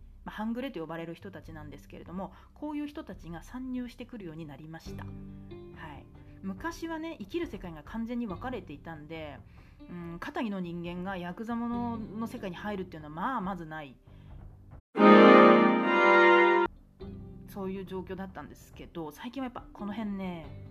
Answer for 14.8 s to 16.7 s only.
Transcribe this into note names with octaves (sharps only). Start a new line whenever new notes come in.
F3 G#3 A#3 C4 D#4 D5
G3 F4 B4 A#5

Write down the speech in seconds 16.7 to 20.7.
そういう状況だったんですけど最近はやっぱこの辺ね